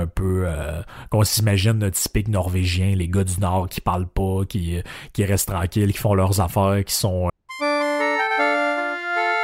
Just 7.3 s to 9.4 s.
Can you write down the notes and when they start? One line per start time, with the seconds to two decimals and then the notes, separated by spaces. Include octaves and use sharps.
7.50 C6
7.61 D4 D6
7.80 C6
8.00 A4 A#5
8.19 G5
8.30 G5
8.39 D4 F5
8.77 F4
9.16 A4